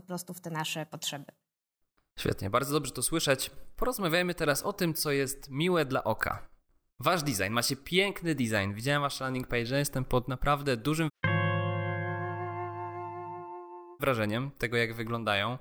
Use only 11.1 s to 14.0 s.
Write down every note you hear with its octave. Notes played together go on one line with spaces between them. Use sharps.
G#2 D#3 E3 F4 C5 C#5 A5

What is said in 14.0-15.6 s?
wrażeniem tego, jak wyglądają.